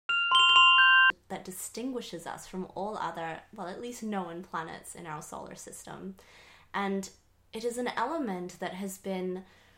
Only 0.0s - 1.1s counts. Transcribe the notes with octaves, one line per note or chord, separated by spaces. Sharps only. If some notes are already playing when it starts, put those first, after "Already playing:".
F6 F7
C6 G7
F7
G7
C6 F7
G6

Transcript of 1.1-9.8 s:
that distinguishes us from all other, well, at least known planets in our solar system. And it is an element that has been